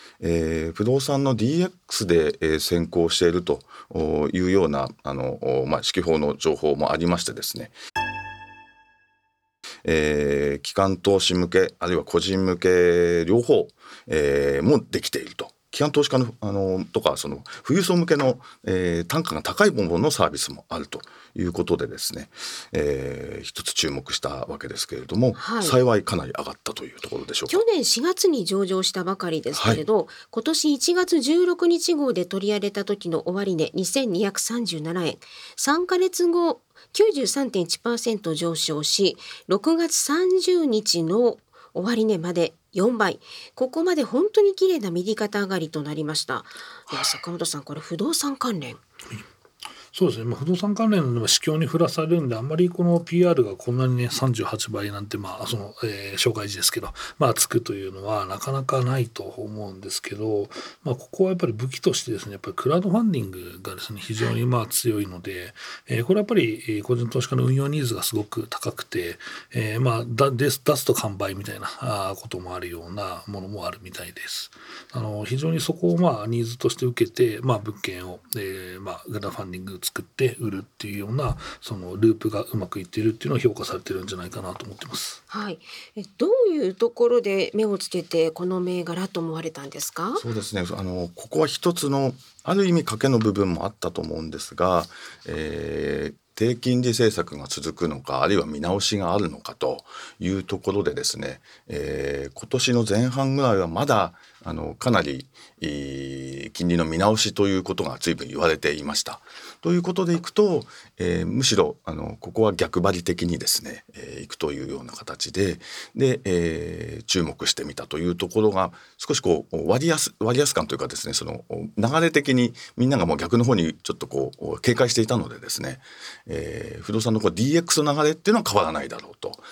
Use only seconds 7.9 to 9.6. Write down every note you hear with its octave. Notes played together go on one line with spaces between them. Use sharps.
G1 A5 G#6 E7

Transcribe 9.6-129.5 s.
えー、機関投資向けあるいは個人向け両方えー、もできていると。機関投資家のあのとかその富裕層向けの、えー、単価が高いもののサービスもあるということでですね、えー、一つ注目したわけですけれども、はい、幸いかなり上がったというところでしょう去年4月に上場したばかりですけれど、はい、今年1月16日号で取り上げた時の終値2237円。3か月後 93.1%上昇し 6月30日の 終値まで4倍。ここまで本当に綺麗な右肩上がりとなりました。いや坂本さんこれ不動産関連。そうですね、まあ、不動産関連の市況に振らされるんであんまりこの PR がこんなにね38倍なんてまあその、えー、紹介時ですけどまあつくというのはなかなかないと思うんですけど、まあ、ここはやっぱり武器としてですねやっぱりクラウドファンディングがですね非常にまあ強いので、えー、これやっぱり個人投資家の運用ニーズがすごく高くて、えー、まあだ出す出すと完売みたいなこともあるようなものもあるみたいです。あの非常にそこをまあニーズとして受けて、まあ、物件を、えーまあ、クラウドファンディング作って売るっていうようなそのループがうまくいっているっていうのを評価されてるんじゃないかなと思ってます。はい。えどういうところで目をつけてこの銘柄と思われたんですか？そうですね。あのここは一つのある意味賭けの部分もあったと思うんですが、えー、低金利政策が続くのかあるいは見直しがあるのかというところでですね、えー、今年の前半ぐらいはまだあのかなり金利の見直しということが随分言われていました。ということでいくと、えー、むしろあのここは逆張り的にですね、えー、いくというような形でで、えー、注目してみたというところが少しこう割安割安感というかですねその流れ的にみんながもう逆の方にちょっとこう警戒していたのでですね、えー、不動産のこう DX の流れっていうのは変わらないだろうと